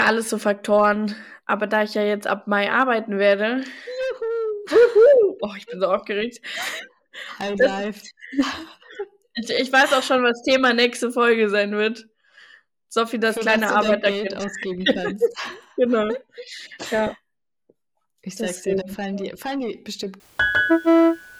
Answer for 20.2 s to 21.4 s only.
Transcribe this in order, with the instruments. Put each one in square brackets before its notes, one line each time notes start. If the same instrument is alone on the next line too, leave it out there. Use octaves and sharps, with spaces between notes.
[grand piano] F#6 G#6
F#6 G#6
[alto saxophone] E4
E4